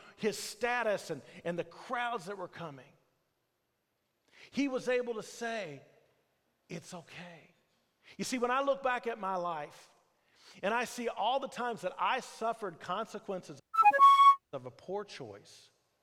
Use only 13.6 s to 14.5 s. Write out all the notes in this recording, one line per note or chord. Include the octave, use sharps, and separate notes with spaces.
E6
G#5
C#5
C#6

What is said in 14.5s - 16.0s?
of a poor choice,